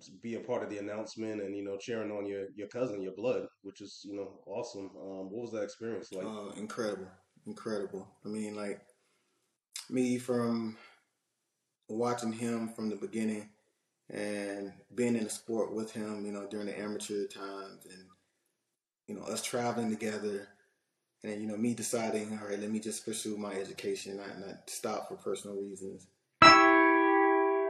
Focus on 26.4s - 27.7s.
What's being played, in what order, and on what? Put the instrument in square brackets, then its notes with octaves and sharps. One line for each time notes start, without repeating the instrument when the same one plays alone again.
[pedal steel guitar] E4 G4 C#5 [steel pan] E6